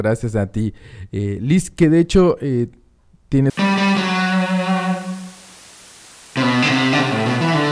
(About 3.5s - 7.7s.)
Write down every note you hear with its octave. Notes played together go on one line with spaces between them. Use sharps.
G3
G3
F#3
C3
B2
D3
C3
D3
C3
A2
B2
E3
D3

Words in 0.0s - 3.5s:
gracias a ti, eh, Liz, que de hecho eh, tiene